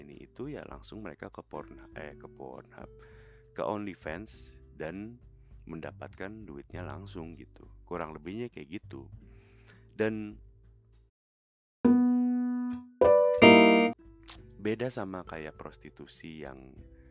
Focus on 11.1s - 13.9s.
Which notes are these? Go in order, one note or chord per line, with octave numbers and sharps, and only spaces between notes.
B3
B4 D5
G3 A#3 D#4 E4